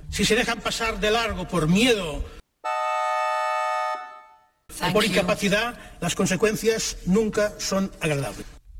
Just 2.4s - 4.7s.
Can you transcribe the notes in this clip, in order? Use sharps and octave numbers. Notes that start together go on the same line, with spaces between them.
D#5 F#5 A5 E6